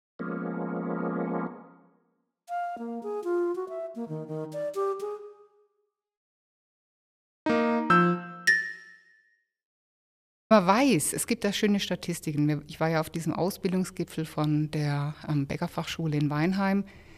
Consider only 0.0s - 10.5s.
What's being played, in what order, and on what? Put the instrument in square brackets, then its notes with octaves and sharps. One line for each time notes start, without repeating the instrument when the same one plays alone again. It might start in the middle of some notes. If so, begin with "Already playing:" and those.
[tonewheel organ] F3 G#3 A#3 B3 C#4
[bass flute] F5
A#3
G#4
F4
F#4
E5
A#3
D#3
D#3
D5
G4
G#4
[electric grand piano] A#3 D#4
F3 E6 G6
[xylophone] A6 A#6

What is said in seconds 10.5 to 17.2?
man weiß, es gibt da schöne Statistiken. Ich war ja auf diesem Ausbildungsgipfel von der ähm, Bäckerfachschule in Weinheim.